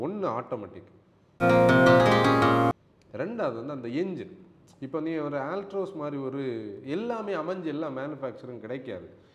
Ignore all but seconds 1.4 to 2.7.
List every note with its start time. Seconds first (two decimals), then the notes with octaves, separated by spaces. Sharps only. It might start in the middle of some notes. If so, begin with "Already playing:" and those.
Already playing: A#2 F3 C4
1.49 A#3
1.69 C3
1.86 A#2 G4
2.00 G#4
2.06 G#3
2.11 G4
2.24 C#4 G#4
2.42 A#2